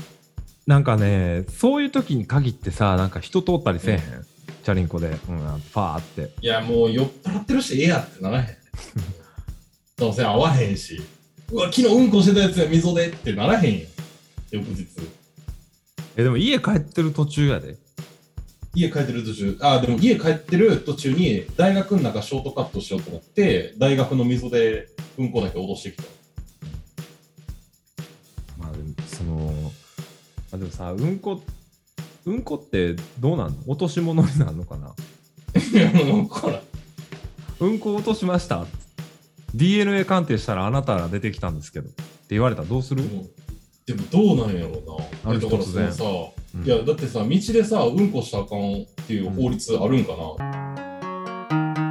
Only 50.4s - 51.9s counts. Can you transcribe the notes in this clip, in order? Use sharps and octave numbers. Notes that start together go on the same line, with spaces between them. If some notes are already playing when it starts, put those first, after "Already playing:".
Already playing: C#3
F#2
C#4
F#3
A#3
D#3
D#3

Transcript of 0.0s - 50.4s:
なんかね、そういう時に限ってさ、なんか人通ったりせえへん？チャリンコで、うん、ファーって。いや、もう酔っ払ってるし、ええやってならへん。どうせ合わへんし、うわ、昨日うんこしてたやつや、溝でってならへんよ。翌日。え、でも家帰ってる途中やで。家帰ってる途中、あ、でも家帰ってる途中に大学の中ショートカットしようと思って、大学の溝でうんこだけ落としてきた。まあでも、その、あでもさ、うんこ、うんこってどうなんの？落とし物になるのかな？いや、もうこら。うんこ落としました？DNA 鑑定したらあなたが出てきたんですけど。って言われたらどうする、もうでもどうなんやろうな。だからさ、うんいや、だってさ、道でさ、うんこしたらあかんっていう法律あるんかな。